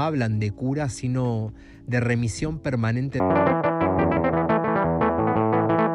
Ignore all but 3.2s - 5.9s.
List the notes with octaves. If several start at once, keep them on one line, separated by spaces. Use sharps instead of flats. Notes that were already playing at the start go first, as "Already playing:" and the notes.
Already playing: F#2
E3
D4
E3 C4
E3 D4
F#2 E4
E2 G4
E4
E2
C4
E3 B3
E3 A3
E3 A3
G3
E2
E3 A3
A2
B3
A2
E3 B3
E3
A3